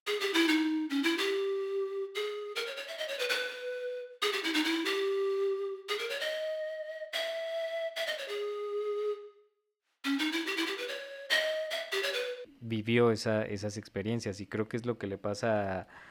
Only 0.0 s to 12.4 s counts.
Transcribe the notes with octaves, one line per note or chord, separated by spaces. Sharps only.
G#4
G4
E4
D#4
C#4
E4
G4
G#4
A#4
C#5
C#5
E5
D#5
C#5
B4
B4
G#4
G4
E4
D#4
E4
G4
G#4
A#4
C#5
D#5
E5
E5
D#5
C#5
G#4
C#4
D#4
E4
G4
E4
G4
B4
C#5
D#5
E5
G4
C#5
B4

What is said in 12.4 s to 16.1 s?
vivió esa, esas experiencias. Y creo que es lo que le pasa a,